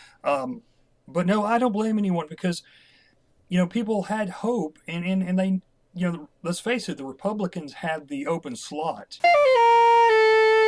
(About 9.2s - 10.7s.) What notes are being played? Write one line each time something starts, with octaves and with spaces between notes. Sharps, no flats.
F5
D5
C5
A#4
A4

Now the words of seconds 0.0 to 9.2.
um, but no, I don't blame anyone because, you know, people had hope and, and, and they, you know, let's face it, the Republicans had the open slot.